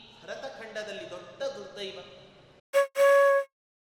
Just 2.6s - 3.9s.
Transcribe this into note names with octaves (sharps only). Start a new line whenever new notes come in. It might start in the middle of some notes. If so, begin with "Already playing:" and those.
C#5
C#5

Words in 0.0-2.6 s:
ಭರತಖಂಡದಲ್ಲಿ ದೊಡ್ಡ ದುರ್ದೈವ.